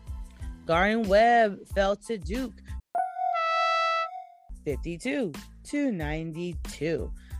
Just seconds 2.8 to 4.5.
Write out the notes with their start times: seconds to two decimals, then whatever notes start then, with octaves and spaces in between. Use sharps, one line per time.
2.95 F5 F#5
3.35 E5